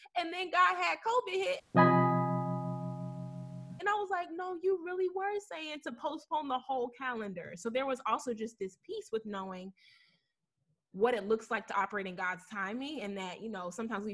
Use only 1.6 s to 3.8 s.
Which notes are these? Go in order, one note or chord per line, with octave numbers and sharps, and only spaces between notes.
C3 F3 D#5 G#5 B5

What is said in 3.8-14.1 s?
And I was like, No, you really were saying to postpone the whole calendar. So there was also just this piece with knowing what it looks like to operate in God's timing and that you know sometimes we